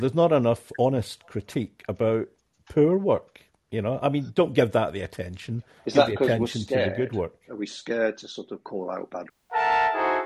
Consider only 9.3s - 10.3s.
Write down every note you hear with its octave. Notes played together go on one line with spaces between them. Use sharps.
A4 A#4 E5 F#5 A5
D#4 E4 F#4 G#4 A4 C5